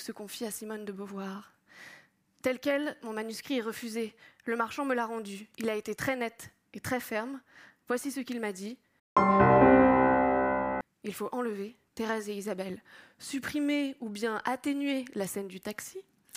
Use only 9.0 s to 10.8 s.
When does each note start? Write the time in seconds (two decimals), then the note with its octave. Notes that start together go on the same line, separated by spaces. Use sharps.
9.17 G3 C6
9.40 C2
9.61 C4